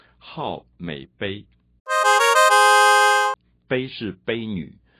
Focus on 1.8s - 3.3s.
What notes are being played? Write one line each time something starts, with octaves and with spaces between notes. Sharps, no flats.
C5 D#5
G#4 C5
A#4 C#5
C5 D#5
G#4 C5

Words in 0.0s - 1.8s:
好美卑，